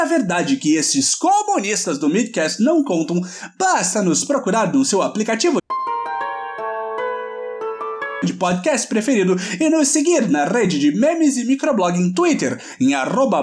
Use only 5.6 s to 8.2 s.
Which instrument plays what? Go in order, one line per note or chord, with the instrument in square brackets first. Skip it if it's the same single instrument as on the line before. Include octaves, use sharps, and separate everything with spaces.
[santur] C6
A#4
G5
C#5
A3
B4
A4
D6
C#5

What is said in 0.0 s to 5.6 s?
verdade que esses comunistas do Midcast não contam, basta nos procurar no seu aplicativo